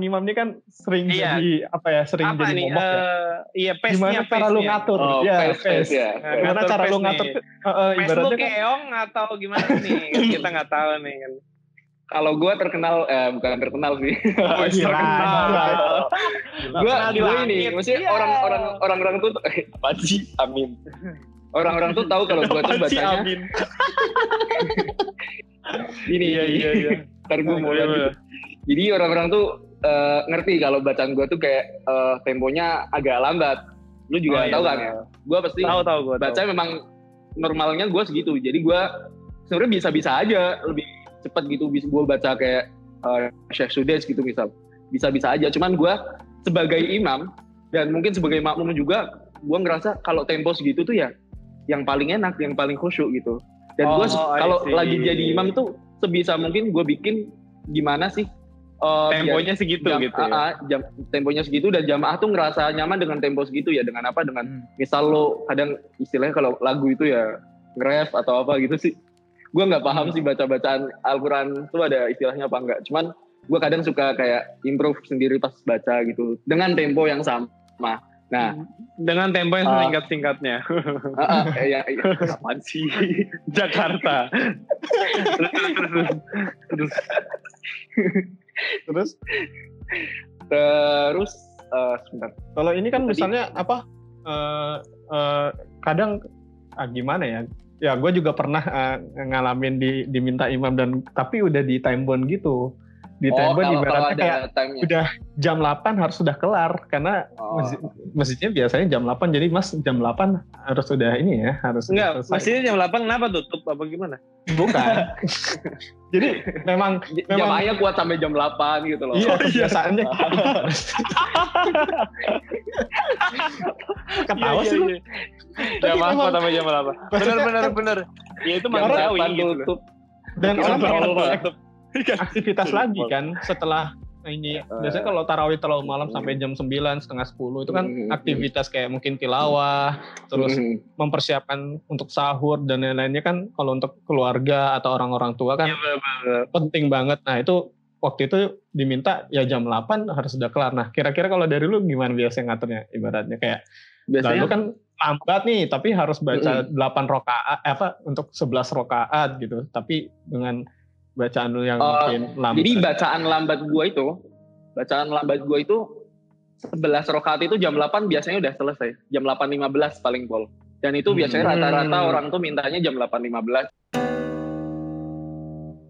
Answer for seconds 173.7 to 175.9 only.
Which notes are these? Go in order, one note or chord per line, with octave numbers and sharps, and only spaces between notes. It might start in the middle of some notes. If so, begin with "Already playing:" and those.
D#2 B3